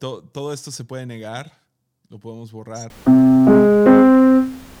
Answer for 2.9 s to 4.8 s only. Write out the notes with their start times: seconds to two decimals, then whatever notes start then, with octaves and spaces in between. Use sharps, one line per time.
3.06 C3
3.47 G#3
3.86 C4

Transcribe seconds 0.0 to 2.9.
todo esto se puede negar, lo podemos borrar.